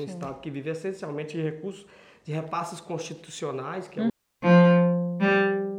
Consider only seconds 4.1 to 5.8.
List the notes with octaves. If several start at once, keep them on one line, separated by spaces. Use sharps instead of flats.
F3
G3